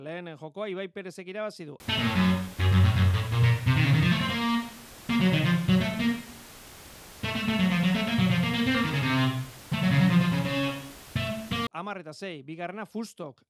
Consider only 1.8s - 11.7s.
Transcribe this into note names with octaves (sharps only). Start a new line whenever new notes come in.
A3
A#2
A2
F#2
F#2
F#2
A2
F#2
A2
A#2
A#2
C3
D#3
C#3
D#3
F3
A3
C4
A#3
A#3
F#3
D#3
F3
F#3
A3
A#3
A3
A3
A3
F#3
F3
F#3
A3
A#3
F#3
F3
A#3
A#3
C4
A#3
D#3
C#3
C3
A3
F#3
C#3
F#3
F3
F3
C#3
C#3
A3
A#3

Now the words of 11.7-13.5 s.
Amarreta zei. Bigarrena Fustok.